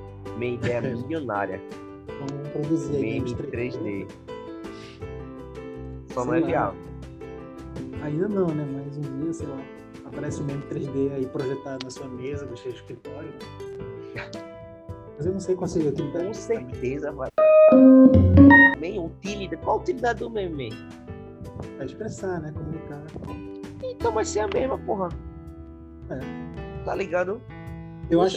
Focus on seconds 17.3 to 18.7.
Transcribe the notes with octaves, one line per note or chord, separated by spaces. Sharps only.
D#5
C4
F#2
C#4
A#5